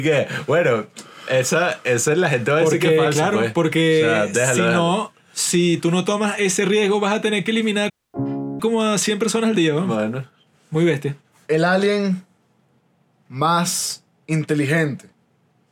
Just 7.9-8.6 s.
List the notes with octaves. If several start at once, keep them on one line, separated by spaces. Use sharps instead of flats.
C#3 G#3 C#4 F4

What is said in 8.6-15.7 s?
como a 100 personas al día. ¿no? Bueno, Muy bestia. El alien más inteligente